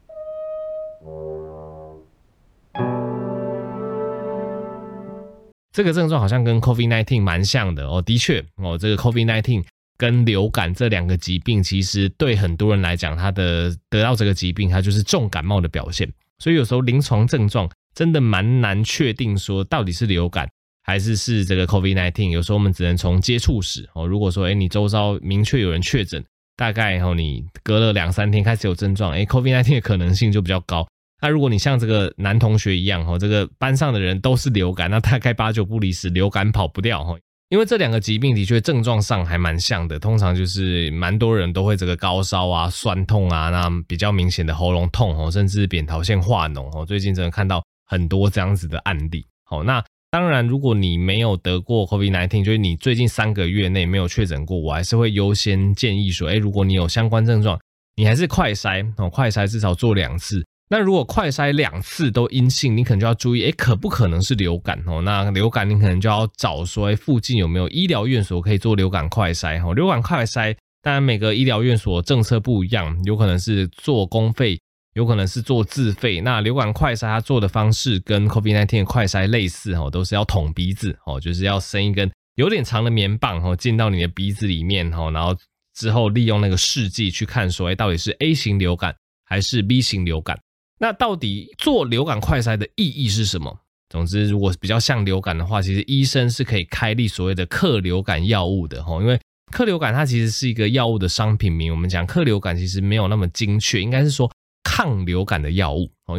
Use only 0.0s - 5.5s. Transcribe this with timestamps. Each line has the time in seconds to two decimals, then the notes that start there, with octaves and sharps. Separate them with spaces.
0.10 D#5
1.02 D#2
2.75 B2 G3 A3 G#5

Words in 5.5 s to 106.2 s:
这个症状好像跟 COVID-19 蛮像的哦，的确哦，这个 COVID-19 跟流感这两个疾病，其实对很多人来讲，他的得到这个疾病，它就是重感冒的表现。所以有时候临床症状真的蛮难确定说到底是流感 还是是这个 COVID-19。有时候我们只能从接触史哦，如果说诶你周遭明确有人确诊，大概哦你隔了两三天开始有症状，诶 COVID-19 的可能性就比较高。那如果你像这个男同学一样哈，这个班上的人都是流感，那大概八九不离十，流感跑不掉哈。因为这两个疾病的确症状上还蛮像的，通常就是蛮多人都会这个高烧啊、酸痛啊，那比较明显的喉咙痛哦，甚至扁桃腺化脓哦。最近真的看到很多这样子的案例。好，那当然如果你没有得过 COVID-19，就是你最近三个月内没有确诊过，我还是会优先建议说，哎，如果你有相关症状，你还是快筛哦，快筛至少做两次。那如果快筛两次都阴性，你可能就要注意，诶，可不可能是流感哦？那流感你可能就要找说，哎，附近有没有医疗院所可以做流感快筛哦？流感快筛，当然每个医疗院所政策不一样，有可能是做公费，有可能是做自费。那流感快筛它做的方式跟 COVID-19 的快筛类似哦，都是要捅鼻子哦，就是要伸一根有点长的棉棒哦，进到你的鼻子里面哦，然后 之后利用那个试剂去看说，哎，到底是 A 型流感 还是 B 型流感？那到底做流感快筛的意义是什么？总之，如果比较像流感的话，其实医生是可以开立所谓的克流感药物的哈。因为克流感它其实是一个药物的商品名，我们讲克流感其实没有那么精确，应该是说抗流感的药物哦。